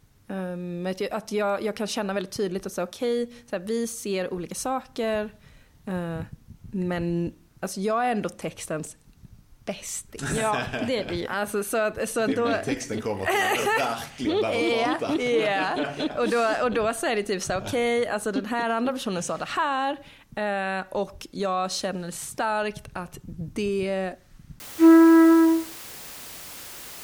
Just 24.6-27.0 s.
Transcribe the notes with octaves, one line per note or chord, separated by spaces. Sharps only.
E4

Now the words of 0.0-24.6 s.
ehm, att, jag, att jag, jag kan känna väldigt tydligt att säga okej, så här, vi ser olika saker eh, men alltså, jag är ändå textens bästis. Ja, det är det ju. Alltså, så, att- så Det att är då, texten kommer till att du verkligen Ja, prata. ja. Och, då, och då så är det typ så här, okej, alltså den här andra personen sa det här eh, och jag känner starkt att det,